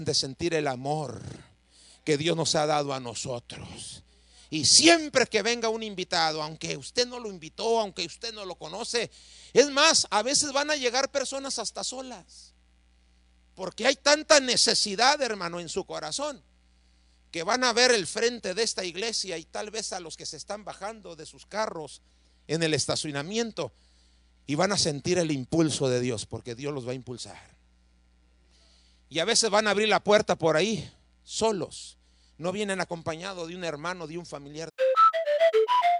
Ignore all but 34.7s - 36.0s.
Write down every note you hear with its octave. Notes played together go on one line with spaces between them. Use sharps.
C5
E6
E5
D5
E5
A4
B5
F5